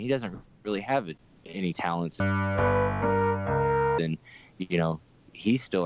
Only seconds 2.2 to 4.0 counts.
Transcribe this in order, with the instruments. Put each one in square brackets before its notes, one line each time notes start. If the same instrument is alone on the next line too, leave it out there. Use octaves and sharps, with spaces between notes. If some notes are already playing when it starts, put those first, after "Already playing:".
Already playing: [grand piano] G2
[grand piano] G1 [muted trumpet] B4
[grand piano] G2 [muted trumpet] A#4
[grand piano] C#2 [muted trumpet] A#4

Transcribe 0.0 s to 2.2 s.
he doesn't really have any talents,